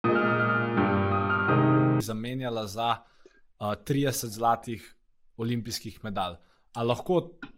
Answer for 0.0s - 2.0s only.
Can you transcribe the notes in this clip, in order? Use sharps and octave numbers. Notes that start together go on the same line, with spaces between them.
A#2 G#3 D#6
F6
D#6
F6
G2 G3
D#6
F6
C3 D#3 G#3 D#6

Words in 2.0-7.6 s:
zamenjala za uh, 30 zlatih olimpijskih medalj. Ali lahko